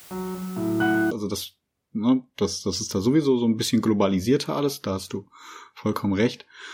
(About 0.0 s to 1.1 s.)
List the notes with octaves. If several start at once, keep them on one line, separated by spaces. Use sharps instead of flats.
F#3
F#3
A2
A2 F#5 F#6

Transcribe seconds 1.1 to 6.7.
Also das, ne, das, das ist da sowieso so ein bisschen globalisierter alles. Da hast du vollkommen recht.